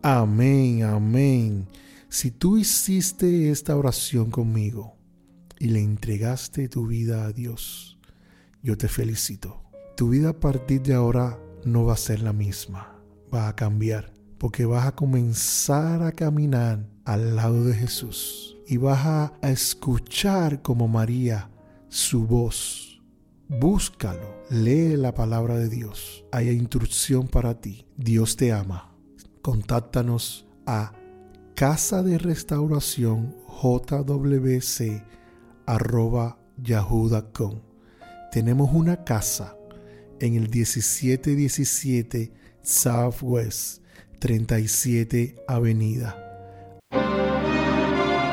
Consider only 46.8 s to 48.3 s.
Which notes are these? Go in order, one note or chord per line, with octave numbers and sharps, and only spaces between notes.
D2 C3 G3 C4 D4 C5
D#4 D#5
F4 F5